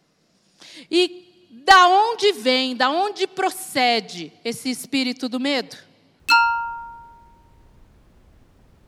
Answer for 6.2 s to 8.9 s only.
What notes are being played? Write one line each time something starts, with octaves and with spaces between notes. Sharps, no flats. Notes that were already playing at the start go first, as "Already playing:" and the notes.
A#5 F6 E7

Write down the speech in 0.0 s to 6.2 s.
E da onde vem, da onde procede esse espírito do medo?